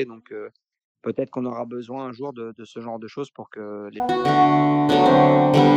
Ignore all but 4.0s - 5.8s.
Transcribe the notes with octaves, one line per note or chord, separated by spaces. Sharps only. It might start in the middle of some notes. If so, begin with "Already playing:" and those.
Already playing: B3
F#4
D3 A3
D3 F#3 A3 B3
C4
D3 G3 B3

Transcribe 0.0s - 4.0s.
Donc euh, peut-être qu'on aura besoin un jour de, de, ce genre de choses pour que les